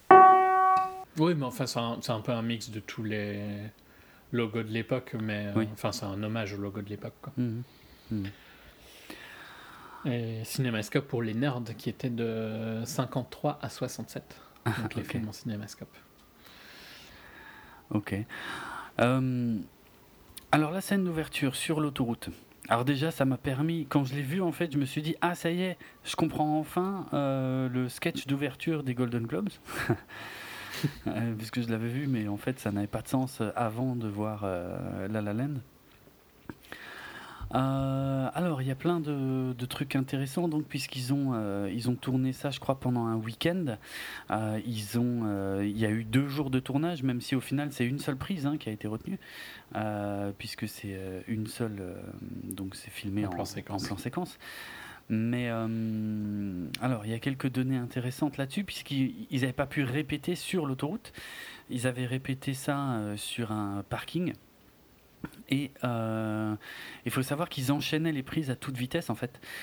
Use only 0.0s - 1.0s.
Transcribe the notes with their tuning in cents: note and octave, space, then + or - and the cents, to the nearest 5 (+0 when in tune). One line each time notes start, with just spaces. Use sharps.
F#4 +30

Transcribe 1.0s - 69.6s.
Oui, mais enfin, c'est un, peu un mix de tous les logos de l'époque, mais Oui. enfin, c'est un hommage au logo de l'époque. quoi. Et Cinémascope pour les nerds qui était de 53 à 67. Donc les films en Cinémascope. Ok. Euh, alors la scène d'ouverture sur l'autoroute. Alors déjà, ça m'a permis, quand je l'ai vu, en fait, je me suis dit, ah ça y est, je comprends enfin euh, le sketch d'ouverture des Golden Globes. Euh, puisque je l'avais vu, mais en fait, ça n'avait pas de sens avant de voir euh, La La Land. Euh, alors, il y a plein de, de trucs intéressants, donc, puisqu'ils ont, euh, ils ont tourné ça, je crois, pendant un week-end. Euh, ils ont, il y a eu deux jours de tournage, même si au final c'est une seule prise hein, qui a été retenue, puisque c'est une seule, donc c'est filmé En en, plan séquence. en plan séquence. Mais euh, alors, il y a quelques données intéressantes là-dessus, puisqu'ils n'avaient pas pu répéter sur l'autoroute. Ils avaient répété ça euh, sur un parking. Et euh, il faut savoir qu'ils enchaînaient les prises à toute vitesse en fait,